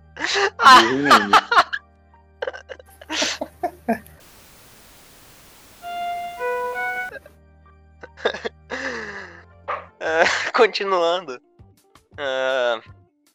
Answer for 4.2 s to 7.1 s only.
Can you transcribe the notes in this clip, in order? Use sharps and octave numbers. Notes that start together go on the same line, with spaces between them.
F5
B4
F#5